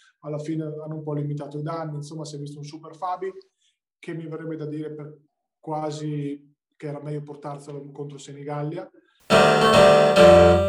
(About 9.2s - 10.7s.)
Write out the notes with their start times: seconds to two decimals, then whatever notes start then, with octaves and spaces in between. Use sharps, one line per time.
9.30 D2 C3 D#3 G3
9.62 A3
9.73 D2 C3 D#3 G3
10.16 F2 D3 F3 G3